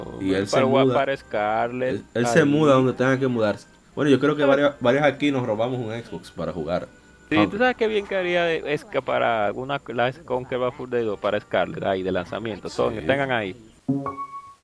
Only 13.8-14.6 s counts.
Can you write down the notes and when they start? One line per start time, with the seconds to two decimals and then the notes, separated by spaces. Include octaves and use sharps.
13.88 C#3
14.06 C#6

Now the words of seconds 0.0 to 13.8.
y él se muda. él, se muda donde tenga que mudarse. Bueno, yo creo que varios, varios aquí nos robamos un Xbox para jugar. Sí, tú sabes qué bien que haría es que para una la Conquer Full Day para Scarlet ahí de lanzamiento. tengan ahí.